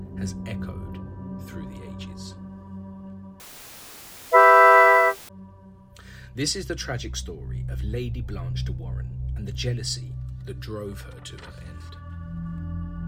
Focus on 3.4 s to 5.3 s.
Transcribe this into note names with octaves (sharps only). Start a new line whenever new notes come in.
G4 B4 E5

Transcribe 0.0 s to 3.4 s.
has echoed through the ages.